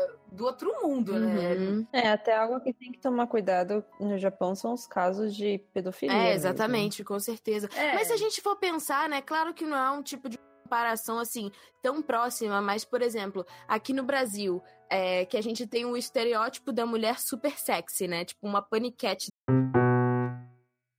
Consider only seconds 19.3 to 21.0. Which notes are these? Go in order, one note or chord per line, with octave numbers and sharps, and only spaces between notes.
C3
B2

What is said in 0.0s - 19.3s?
do outro mundo, né? Uhum. É, até algo que tem que tomar cuidado no Japão são os casos de pedofilia. É, mesmo. exatamente, com certeza. É. Mas se a gente for pensar, né, claro que não é um tipo de comparação assim tão próxima, mas por exemplo, aqui no Brasil, é, que a gente tem o estereótipo da mulher super sexy, né, tipo uma paniquete